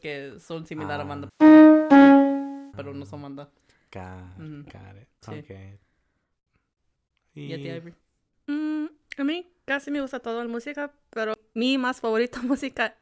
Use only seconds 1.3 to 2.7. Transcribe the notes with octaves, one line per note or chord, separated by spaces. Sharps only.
D#4
C#4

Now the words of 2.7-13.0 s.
pero no son banda. Got, Ujú. got it. Sí. Ok. ¿Y a ti, Ivory? Mm, a mí casi me gusta toda la música, pero mi más favorita música